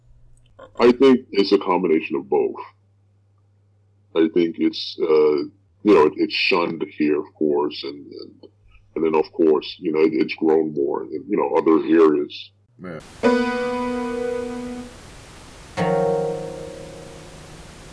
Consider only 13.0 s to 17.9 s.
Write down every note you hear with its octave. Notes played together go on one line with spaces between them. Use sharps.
A#3 B3 B4
D#3 F3 F#3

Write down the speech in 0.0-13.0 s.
I think it's a combination of both. I think it's, uh, you know, it's shunned here, of course, and, and and then of course, you know, it's grown more in you know other areas yeah?